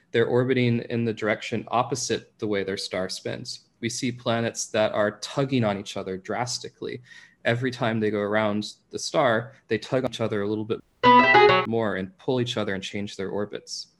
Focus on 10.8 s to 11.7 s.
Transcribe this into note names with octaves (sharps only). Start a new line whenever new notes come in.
B3 B4
G4 E5
F#4 G#4
F#3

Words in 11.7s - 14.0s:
more and pull each other and change their orbits.